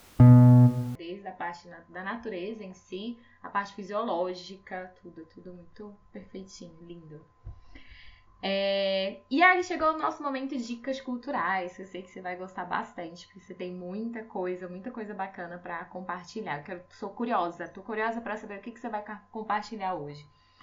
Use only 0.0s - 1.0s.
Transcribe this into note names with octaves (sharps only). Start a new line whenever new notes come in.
B2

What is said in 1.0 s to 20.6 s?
Desde a parte da natureza em si, a parte fisiológica, tudo, tudo muito perfeitinho, lindo. É... E aí chegou o nosso momento de dicas culturais, que eu sei que você vai gostar bastante, porque você tem muita coisa, muita coisa bacana para compartilhar. Eu sou curiosa, tô curiosa para saber o que, que você vai compartilhar hoje.